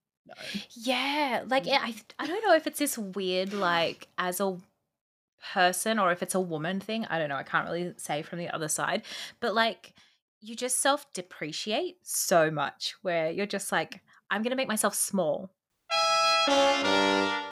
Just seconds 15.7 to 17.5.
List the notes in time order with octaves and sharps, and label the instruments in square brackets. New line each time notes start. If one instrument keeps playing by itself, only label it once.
[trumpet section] E5 G#5
[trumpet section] A3 D4 F4 [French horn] C#4
[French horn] G2 [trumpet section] D4 A#4